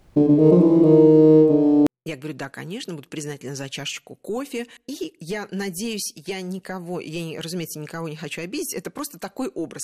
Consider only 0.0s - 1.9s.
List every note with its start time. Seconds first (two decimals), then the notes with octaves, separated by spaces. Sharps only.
0.16 D3
0.28 D3
0.38 D#3
0.52 F3
0.61 E3
0.83 D#3
1.50 D3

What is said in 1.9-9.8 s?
Я говорю, да, конечно, буду признательна за чашечку кофе. И я надеюсь, я никого, я, разумеется, никого не хочу обидеть. Это просто такой образ.